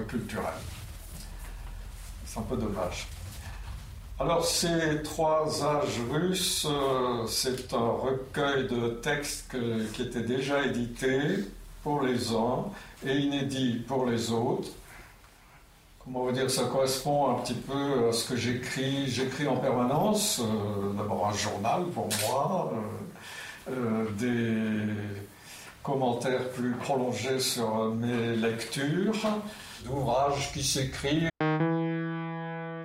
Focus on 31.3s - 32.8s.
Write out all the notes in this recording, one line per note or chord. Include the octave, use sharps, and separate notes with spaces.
D#3
E3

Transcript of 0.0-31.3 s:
culturel. C'est un peu dommage. Alors, ces trois âges russes, euh, c'est un recueil de textes qui était déjà édité pour les uns et inédit pour les autres. Comment vous dire, ça correspond un petit peu à ce que j'écris. J'écris en permanence, euh, d'abord un journal pour moi, euh, des commentaires plus prolongés sur mes lectures, d'ouvrages qui s'écrivent